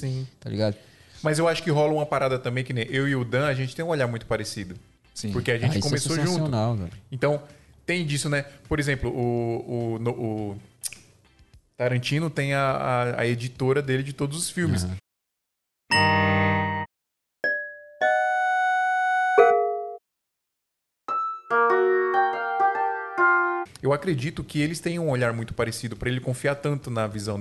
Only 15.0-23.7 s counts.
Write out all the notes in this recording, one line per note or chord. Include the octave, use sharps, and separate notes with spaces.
G2 D#3 A#5 A#6 F#7
D5
D#5 F#5
G#4 A#4 F5
E6
A#3
F#4
G5
F5
G4
A5
F4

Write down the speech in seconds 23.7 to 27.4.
Eu acredito que eles têm um olhar muito parecido pra ele confiar tanto na visão